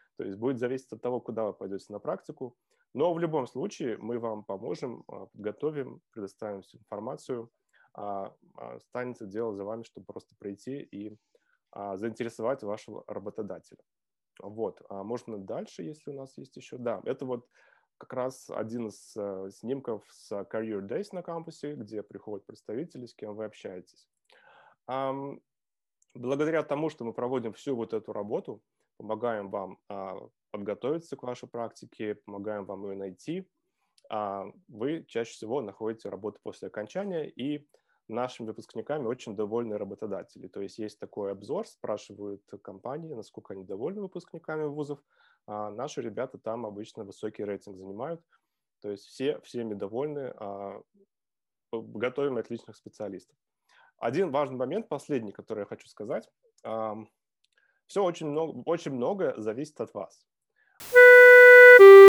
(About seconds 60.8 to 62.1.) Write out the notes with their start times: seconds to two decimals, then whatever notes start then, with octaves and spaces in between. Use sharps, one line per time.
60.95 B4
61.79 G4